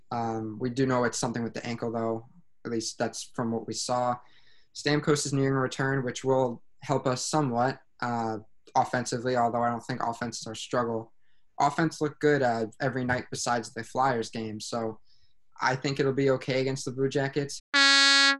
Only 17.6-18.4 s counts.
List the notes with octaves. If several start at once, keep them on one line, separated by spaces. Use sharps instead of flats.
C#4